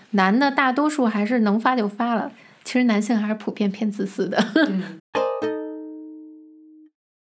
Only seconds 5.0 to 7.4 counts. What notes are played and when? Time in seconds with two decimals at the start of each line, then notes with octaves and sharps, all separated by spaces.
5.15 A#4 C5 D5 D#5 G#5 A5
5.42 D#4 A4 D#5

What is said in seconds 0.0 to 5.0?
男的大多数还是能发就发了。其实男性还是普遍偏自私的。